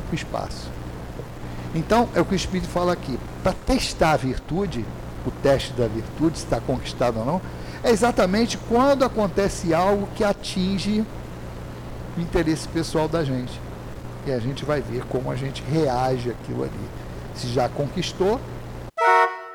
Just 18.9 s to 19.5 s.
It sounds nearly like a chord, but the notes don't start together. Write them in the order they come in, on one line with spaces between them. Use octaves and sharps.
E5 A#4 F#5 F#4